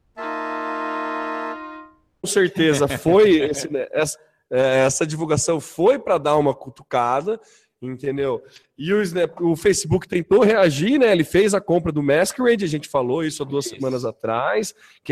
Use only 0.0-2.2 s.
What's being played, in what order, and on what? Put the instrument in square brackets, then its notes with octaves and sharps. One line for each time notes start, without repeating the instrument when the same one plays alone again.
[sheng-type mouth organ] A#3 E5 A5 [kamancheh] D#4 F4